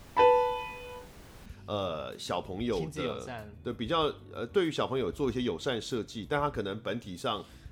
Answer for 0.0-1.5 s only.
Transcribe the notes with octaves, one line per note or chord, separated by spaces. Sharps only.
B4 A5 B5